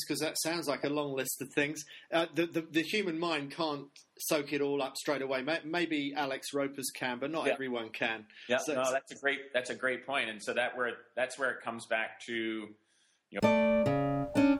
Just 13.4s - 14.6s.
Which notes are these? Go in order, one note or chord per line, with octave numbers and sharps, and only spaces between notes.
A3 D5
C#3
C#4 D4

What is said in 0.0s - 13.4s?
Because that sounds like a long list of things. Uh, the, the, the human mind can't soak it all up straight away. Maybe Alex Roepers can, but not yeah. everyone can. Yeah, so no, that's a great that's a great point. And so that where that's where it comes back to, you